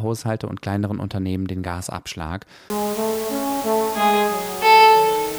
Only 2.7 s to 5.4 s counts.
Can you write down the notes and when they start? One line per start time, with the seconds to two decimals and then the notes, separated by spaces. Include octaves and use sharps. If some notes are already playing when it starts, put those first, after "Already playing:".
Already playing: G#3
2.96 A3
3.30 C#4
3.63 A3
3.96 G#3 G#4
4.29 F#3
4.62 A4
4.94 D#3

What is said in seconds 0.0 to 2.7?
Haushalte und kleineren Unternehmen den Gasabschlag.